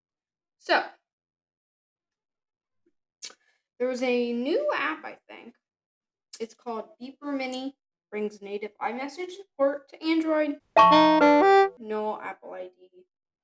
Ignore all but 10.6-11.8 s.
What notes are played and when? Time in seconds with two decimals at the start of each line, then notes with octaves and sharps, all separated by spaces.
10.77 E5 A5 C#6
10.91 D#4
11.21 D4 B4
11.42 G4